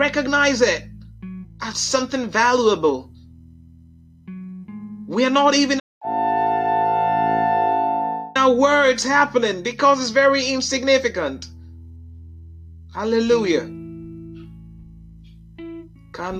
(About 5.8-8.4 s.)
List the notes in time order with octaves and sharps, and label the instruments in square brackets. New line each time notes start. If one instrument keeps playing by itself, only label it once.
[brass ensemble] A1 F5 F#5 A5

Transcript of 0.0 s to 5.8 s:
recognize it as something valuable we are not even